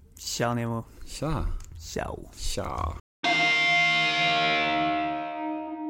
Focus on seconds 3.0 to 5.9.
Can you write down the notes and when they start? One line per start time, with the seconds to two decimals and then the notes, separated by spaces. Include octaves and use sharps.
3.24 D#4 F5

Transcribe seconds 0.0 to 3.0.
Tja Nemo. Tja. Ciao. Tja.